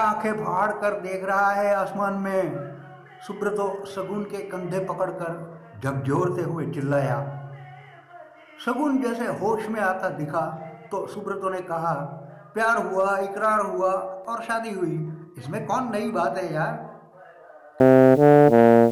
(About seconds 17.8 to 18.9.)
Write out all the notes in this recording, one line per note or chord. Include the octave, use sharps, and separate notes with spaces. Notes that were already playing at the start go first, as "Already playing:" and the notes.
Already playing: C3
D3
A#2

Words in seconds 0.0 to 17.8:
आँखें फाड़ कर देख रहा है आसमान में? सुब्रतो सगुन के कंधे पकड़कर झकझोरते हुए चिल्लाया। सगुन जैसे होश में आता दिखा तो सुब्रतो ने कहा, प्यार हुआ, इकरार हुआ और शादी हुई। इसमें कौन नई बात है यार?